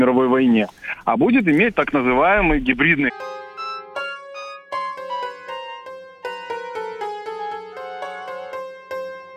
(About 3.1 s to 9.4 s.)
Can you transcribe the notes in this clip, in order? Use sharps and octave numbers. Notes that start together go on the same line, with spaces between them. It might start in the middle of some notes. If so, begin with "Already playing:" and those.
Already playing: G4 G#4
C5 D#6
E6
C#5 F6
D#6
C#5 C6
C5
B5
B4
C5 A#5
C5
B4 A#5
A#4
A4
G#4 G#5
A4
G#5
A4
C5 F#5
C#5
C5
C5
C5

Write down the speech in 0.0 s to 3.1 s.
мировой войне, а будет иметь так называемый гибридный